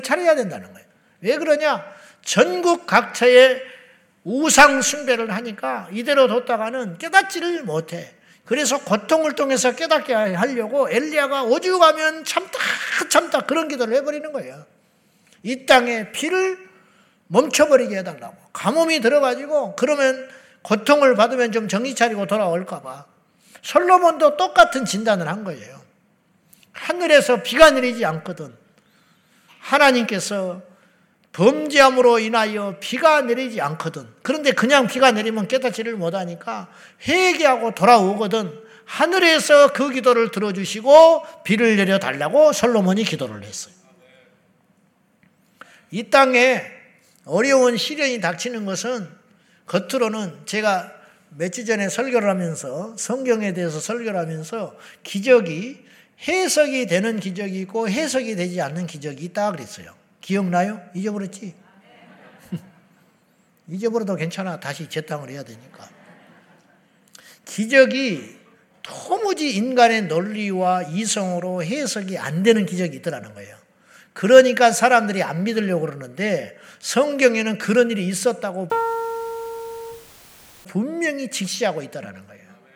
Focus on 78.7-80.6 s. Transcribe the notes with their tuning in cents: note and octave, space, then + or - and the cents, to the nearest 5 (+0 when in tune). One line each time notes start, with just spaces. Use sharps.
A#4 -30